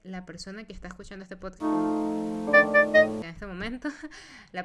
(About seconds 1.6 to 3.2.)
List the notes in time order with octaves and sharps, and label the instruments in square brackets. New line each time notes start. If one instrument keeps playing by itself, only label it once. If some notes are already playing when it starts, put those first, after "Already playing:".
Already playing: [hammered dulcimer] A3 D#4 F4
F3
D3
[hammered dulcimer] D#3 [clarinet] D5
[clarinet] D5
[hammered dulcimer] A2 [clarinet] D#5